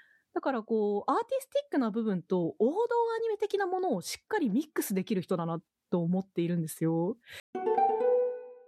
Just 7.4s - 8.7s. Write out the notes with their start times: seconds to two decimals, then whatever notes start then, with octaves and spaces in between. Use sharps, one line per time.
7.55 F#4
7.66 A4
7.77 G5
7.89 A4
8.00 B4